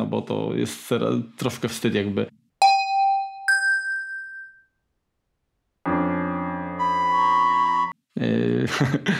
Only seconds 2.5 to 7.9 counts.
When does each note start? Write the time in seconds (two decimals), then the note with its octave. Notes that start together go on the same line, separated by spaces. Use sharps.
2.62 G5
3.48 G6
5.86 F2 C#4 D4
6.79 B5
7.11 A#5 C#6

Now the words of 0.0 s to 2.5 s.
No bo to jest troszkę wstyd jakby.